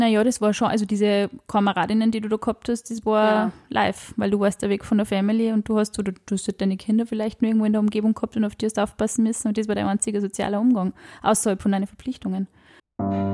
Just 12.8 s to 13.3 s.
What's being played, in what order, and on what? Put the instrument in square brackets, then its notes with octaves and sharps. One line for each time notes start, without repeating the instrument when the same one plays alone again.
[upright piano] G2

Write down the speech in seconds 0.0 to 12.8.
naja, das war schon, also diese Kameradinnen, die du da gehabt hast, das war Ja. live, weil du warst ja weg von der Family und du hast, oder du hast halt deine Kinder vielleicht nur irgendwo in der Umgebung gehabt und auf die hast du aufpassen müssen und das war dein einziger sozialer Umgang, außerhalb von deinen Verpflichtungen.